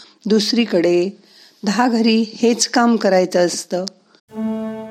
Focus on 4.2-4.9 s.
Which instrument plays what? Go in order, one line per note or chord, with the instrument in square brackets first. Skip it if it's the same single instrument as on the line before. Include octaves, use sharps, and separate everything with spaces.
[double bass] A3